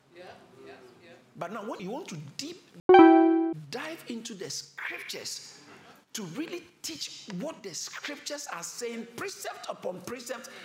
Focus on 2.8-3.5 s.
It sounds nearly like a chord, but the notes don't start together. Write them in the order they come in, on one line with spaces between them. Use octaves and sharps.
F#4 G5 E4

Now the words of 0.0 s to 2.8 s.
Yeah. Yeah. Yeah. But now, when you want to deep